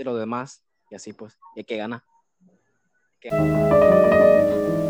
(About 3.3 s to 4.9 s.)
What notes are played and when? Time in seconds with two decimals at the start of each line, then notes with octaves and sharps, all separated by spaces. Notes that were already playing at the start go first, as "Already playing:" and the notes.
Already playing: D#3 G#3 E5
3.38 D#2
3.55 G#3
3.71 D4 D5
3.82 D#5
3.87 F#3 D5
4.03 A#3 D5
4.12 D#5
4.19 D4 D5
4.36 G#2
4.52 G#2
4.67 E3